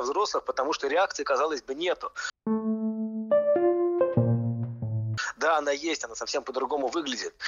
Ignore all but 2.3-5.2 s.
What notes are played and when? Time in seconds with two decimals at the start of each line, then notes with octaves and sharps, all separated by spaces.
2.47 A3
3.31 D5
3.56 F4
4.01 C5
4.17 A#2
4.82 A2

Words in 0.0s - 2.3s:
взрослых, потому что реакции, казалось бы, нету.